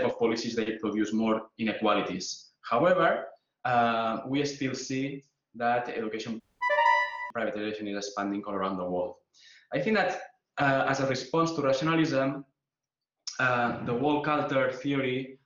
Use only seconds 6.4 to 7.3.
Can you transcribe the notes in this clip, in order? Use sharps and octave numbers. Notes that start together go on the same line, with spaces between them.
B5
D5
A#5
B5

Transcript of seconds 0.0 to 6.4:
of policies they produce more inequalities however uh, we still see that education